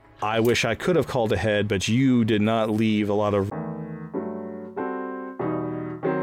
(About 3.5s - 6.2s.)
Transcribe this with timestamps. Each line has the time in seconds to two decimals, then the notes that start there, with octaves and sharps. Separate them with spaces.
3.51 E2 D#3 A3
4.14 G2 F#3 A3
4.76 G3 C4 F#4 A4
5.39 E2 B2 G3 D#4
6.03 D#3 F#3 C4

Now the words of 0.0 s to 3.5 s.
"I wish I could have called ahead, but you did not leave a lot of